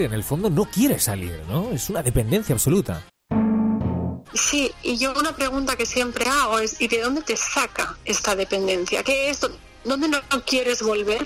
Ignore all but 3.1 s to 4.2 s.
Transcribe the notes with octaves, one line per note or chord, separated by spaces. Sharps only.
G1 A3 A#3 C#4
F1 F2 B2 F#3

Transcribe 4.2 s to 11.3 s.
Sí, y yo una pregunta que siempre hago es, ¿y de dónde te saca esta dependencia? ¿Qué es? ¿Dónde no quieres volver?